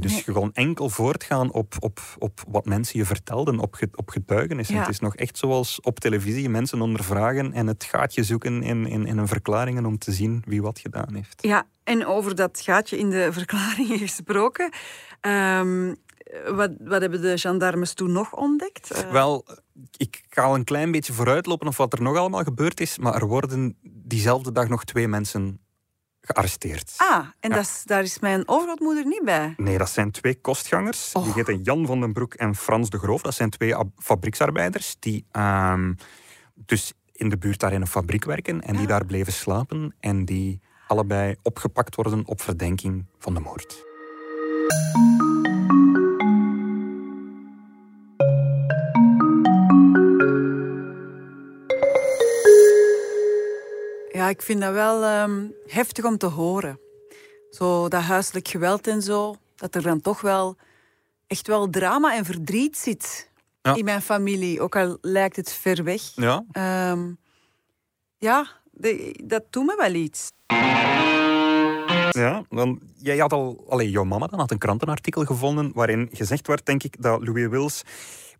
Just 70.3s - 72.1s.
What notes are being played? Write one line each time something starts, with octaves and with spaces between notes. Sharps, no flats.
A#2
C3
A#2
C#3
D#3
F3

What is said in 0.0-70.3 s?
Dus Nee. kon enkel voortgaan op, op, op wat mensen je vertelden, op, ge- op getuigenissen. Ja. Het is nog echt zoals op televisie mensen ondervragen en het gaatje zoeken in, in, in hun verklaringen om te zien wie wat gedaan heeft. Ja, en over dat gaatje in de verklaringen gesproken. ehm, wat, wat hebben de gendarmes toen nog ontdekt? Eh, Wel, ik ga al een klein beetje vooruitlopen of wat er nog allemaal gebeurd is, maar er worden diezelfde dag nog twee mensen gearresteerd. ah, en Ja. dat is, daar is mijn overgrootmoeder niet bij. Nee, dat zijn twee kostgangers. Die Och. heten Jan van den Broek en Frans de Groof. Dat zijn twee ab- fabrieksarbeiders die ehm, dus in de buurt daar in een fabriek werken en die Ah. daar bleven slapen en die allebei opgepakt worden op verdenking van de moord. Ja, ik vind dat wel ehm, heftig om te horen. Zo dat huiselijk geweld en zo. Dat er dan toch wel echt wel drama en verdriet zit Ja. in mijn familie. Ook al lijkt het ver weg. Ja, Ehm, ja, de- dat doet me wel iets.